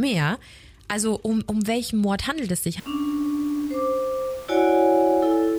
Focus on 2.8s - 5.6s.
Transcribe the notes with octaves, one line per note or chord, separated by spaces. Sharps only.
C#4 D4
C5 D6
E4 F#4 C#5 D5 F#5 G#5
E4 A4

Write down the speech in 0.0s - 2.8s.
mehr. Also um, um welchen Mord handelt es sich?